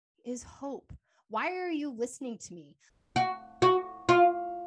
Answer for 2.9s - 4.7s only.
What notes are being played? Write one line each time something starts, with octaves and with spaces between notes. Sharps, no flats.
F#4
F#4
F4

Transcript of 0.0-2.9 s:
Is hope why are you listening to me?